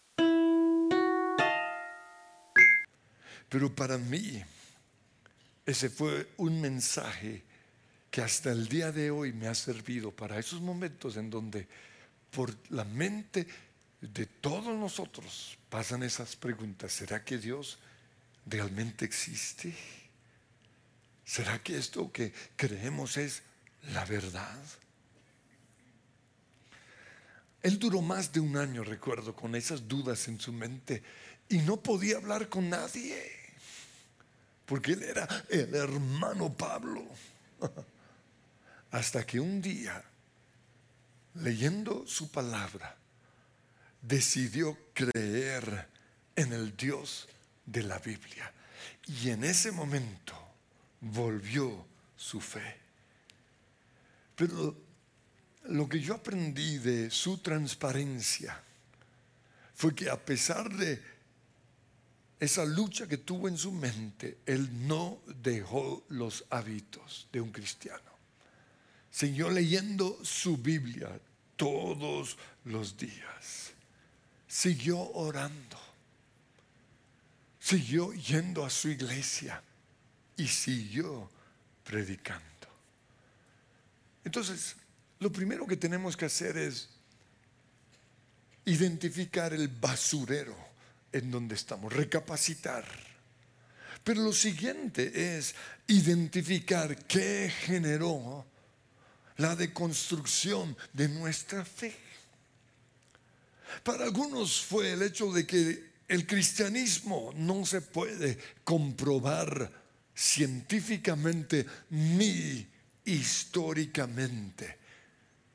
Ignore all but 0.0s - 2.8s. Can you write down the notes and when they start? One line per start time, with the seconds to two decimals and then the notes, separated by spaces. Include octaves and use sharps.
0.18 E4
0.91 F#4
1.38 D#5 F5 A5
2.56 G#6 C7 C#7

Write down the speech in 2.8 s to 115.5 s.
Pero para mí, ese fue un mensaje que hasta el día de hoy me ha servido para esos momentos en donde por la mente de todos nosotros pasan esas preguntas. ¿Será que Dios realmente existe? ¿Será que esto que creemos es la verdad? Él duró más de un año, recuerdo, con esas dudas en su mente y no podía hablar con nadie, porque él era el hermano Pablo. Hasta que un día, leyendo su palabra, decidió creer en el Dios de la Biblia. Y en ese momento volvió su fe. Pero lo que yo aprendí de su transparencia fue que a pesar de esa lucha que tuvo en su mente, él no dejó los hábitos de un cristiano. Siguió leyendo su Biblia todos los días. Siguió orando siguió yendo a su iglesia y siguió predicando. Entonces, lo primero que tenemos que hacer es identificar el basurero en donde estamos, recapacitar. Pero lo siguiente es identificar qué generó la deconstrucción de nuestra fe. Para algunos fue el hecho de que el cristianismo no se puede comprobar científicamente ni históricamente.